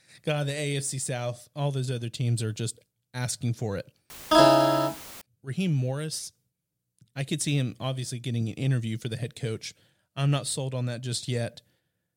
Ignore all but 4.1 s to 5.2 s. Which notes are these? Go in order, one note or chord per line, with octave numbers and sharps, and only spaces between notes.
C#3 D#4 E4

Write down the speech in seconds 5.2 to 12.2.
Raheem Morris, I could see him obviously getting an interview for the head coach. I'm not sold on that just yet.